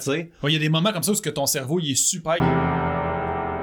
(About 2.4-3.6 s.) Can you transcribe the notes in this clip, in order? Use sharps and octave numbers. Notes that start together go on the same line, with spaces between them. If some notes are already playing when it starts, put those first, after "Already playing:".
Already playing: F1 E2 C3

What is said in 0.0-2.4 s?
tu sais. Ouais, il y a des moments comme ça où que ton cerveau il est super